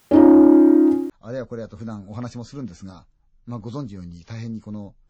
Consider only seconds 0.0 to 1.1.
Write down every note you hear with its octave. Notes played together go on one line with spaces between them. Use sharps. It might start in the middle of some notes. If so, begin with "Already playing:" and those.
C#4 D#4 F4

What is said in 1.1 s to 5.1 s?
あれやこれやと普段お話もするんですが、まあご存知のように大変にこの